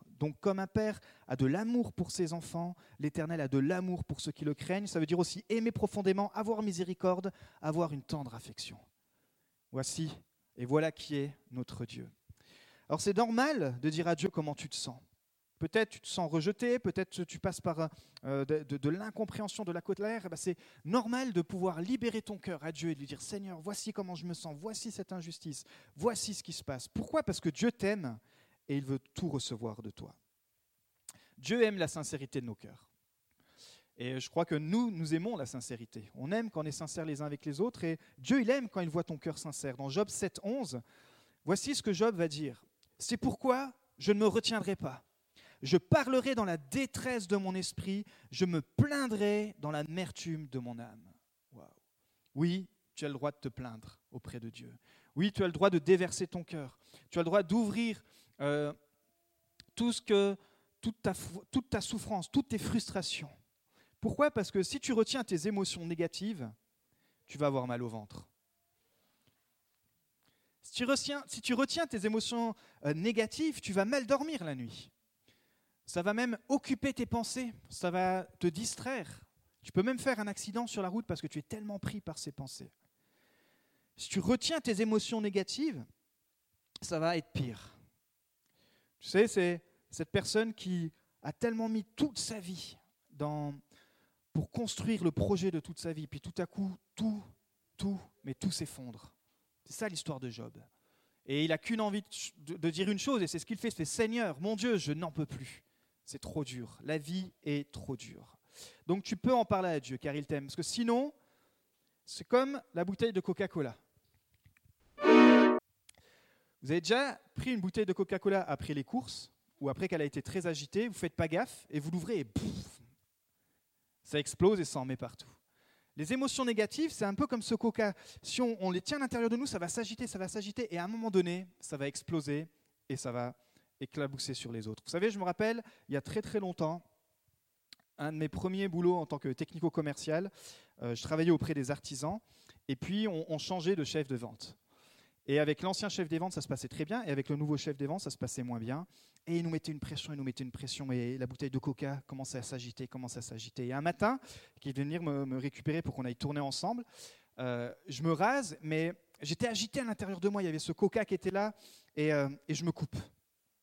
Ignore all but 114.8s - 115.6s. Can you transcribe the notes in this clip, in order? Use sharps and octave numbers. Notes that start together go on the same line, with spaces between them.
B3 D#4 F#4 A4 D5